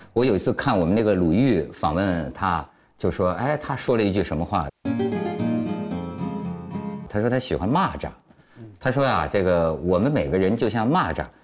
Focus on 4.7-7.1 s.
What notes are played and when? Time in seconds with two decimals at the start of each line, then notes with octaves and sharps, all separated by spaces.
4.85 A#2 C#4
4.99 G4
5.12 F3 G#3 G#4
5.25 F4
5.39 A#2 D#4
5.65 F3 G#3
5.91 F2 C4
6.18 C#3 F3 G#3
6.45 F2
6.70 C#3 F3 G#3